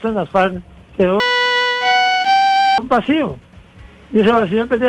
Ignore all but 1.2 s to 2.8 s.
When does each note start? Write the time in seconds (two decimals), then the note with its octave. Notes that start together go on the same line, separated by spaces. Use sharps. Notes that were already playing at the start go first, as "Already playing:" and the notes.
Already playing: B4
1.83 F#5
2.26 G5